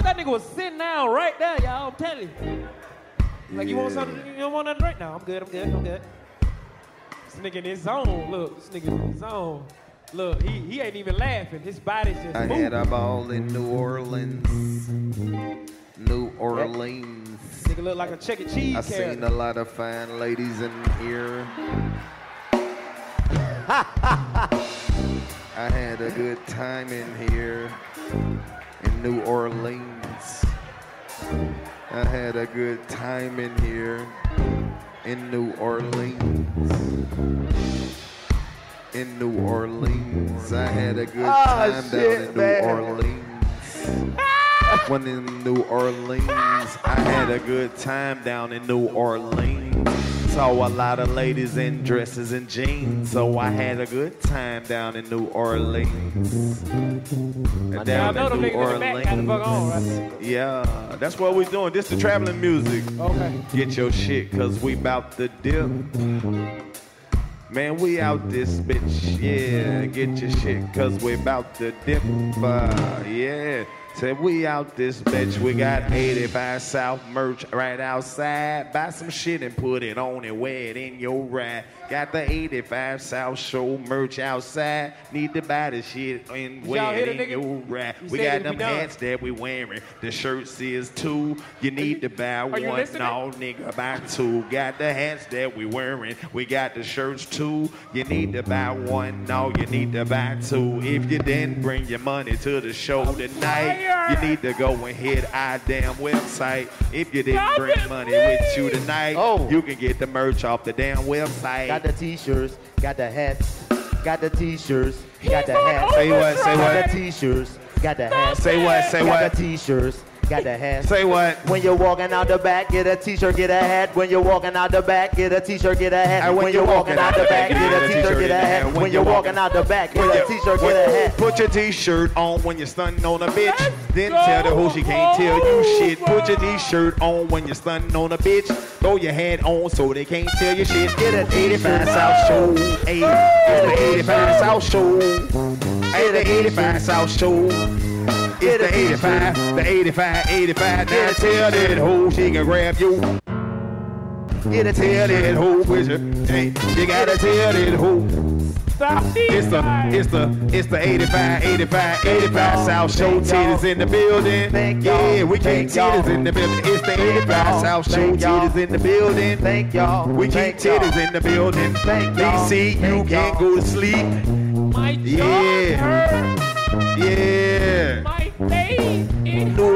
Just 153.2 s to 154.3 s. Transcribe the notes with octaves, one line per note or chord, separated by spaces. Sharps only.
C#2 F#2 A#2 A3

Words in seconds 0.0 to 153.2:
that nigga was sitting down right there, y'all. I'm telling you. Like, you want something? You don't want nothing right now? I'm good, I'm good, I'm good. This nigga in his zone. Look, this nigga in his zone. Look, he, he ain't even laughing. His body's just I moving. had a ball in New Orleans. New Orleans. Nigga look like a Chuck E. Cheese I character. seen a lot of fine ladies in here. I had a good time in here in New Orleans. I had a good time in here in New Orleans. In New Orleans, I had a good Oh, time shit, down in New man. Orleans. When in New Orleans, I had a good time down in New Orleans. Saw a lot of ladies in dresses and jeans, so I had a good time down in New Orleans. Down know in New niggas in back got the fuck on, Orleans. right? Yeah, that's what we're doing. This the traveling music. Okay. Get your shit, cause we bout to dip. Man, we out this bitch. Yeah, get your shit, cause we bout to dip. Uh, yeah. Said we out this bitch. We got 85 South merch right outside. Buy some shit and put it on and wear it in your ride. Got the 85 South show merch outside. Need to buy the shit and wear it in your ride. He We got them hats that we wearing. The shirts is two. You need to buy one. No, nigga, buy two. Got the hats that we wearing. We got the shirts too. You need to buy one. No, you need to buy two. If you didn't bring your money to the show tonight, you need to go and hit our damn website. If you didn't bring money with you tonight, oh. you can get the merch off the damn website. Got the t-shirts, got the hats, got the t-shirts, got the hats. Say what, say what? Got the t-shirts, got the hats. Say what, say what? got the t-shirts, got the hats. Say what? When you're walking out the back, get a t-shirt, get a hat. When you're walking out the back, get a t-shirt, get a hat. And When you're walking out the back, get a t-shirt, get a hat. When you're walking out the back, get a t-shirt, get a hat. Put your t-shirt on when you're stunning on a bitch. Then tell the hoe she can't tell you shit. Put your t-shirt on when you're stunning on a bitch. Throw your hat on so they can't tell you shit. Get an 85 South Show. Hey, get the 85 South Show. Hey, the 85 South Show. It's the 85, the 85, 85. Now tell that hoe she can grab you.